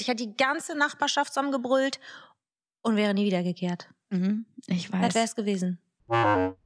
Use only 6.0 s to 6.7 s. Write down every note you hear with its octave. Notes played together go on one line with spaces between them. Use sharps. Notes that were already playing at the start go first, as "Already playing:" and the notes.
A#2
G#2
F#2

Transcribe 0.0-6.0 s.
Ich hatte die ganze Nachbarschaft zusammengebrüllt und wäre nie wiedergekehrt. Mhm, ich Das weiß. wäre es gewesen.